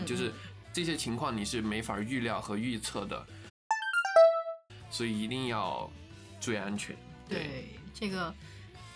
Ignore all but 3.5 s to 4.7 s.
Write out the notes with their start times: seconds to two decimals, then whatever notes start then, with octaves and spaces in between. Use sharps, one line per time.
3.71 A5
3.82 G6
3.93 F6
4.05 G5
4.16 E5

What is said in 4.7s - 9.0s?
所以一定要注意安全。对，这个。